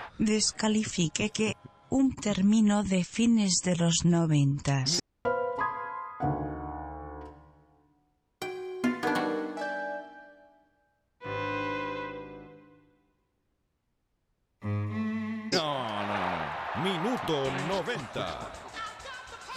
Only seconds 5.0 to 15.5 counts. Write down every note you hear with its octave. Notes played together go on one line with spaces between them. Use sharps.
B4 C5 F5 B5 F6
A5 B5 C6 D#6 G#6
D2 D#3 F5 F#5
F#4 G5
B3 F4 A6
B3 D4 D#4 G4 A#4 D5 B5 G#6
G3 F#4
D5 E5 G#5 G6
G#1 D4 G4 B4 C5
G#2
A3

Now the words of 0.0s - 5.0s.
Descalifique que un término de fines de los noventas.